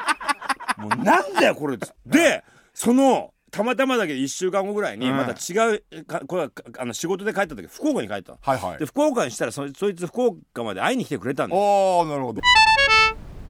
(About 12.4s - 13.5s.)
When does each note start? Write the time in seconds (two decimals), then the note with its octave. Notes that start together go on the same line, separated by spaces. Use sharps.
12.44 B5
12.55 A5
12.66 A5
12.77 C#5
12.88 A4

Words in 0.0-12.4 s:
もうなんだよこれで そのたまたまだけど1週間後ぐらいにうん。また違うかこれあの仕事で帰った時福岡に帰ったの。はいはい。で福岡にしたらそそいつ福岡まで会いに来てくれたんだよおおなるほど。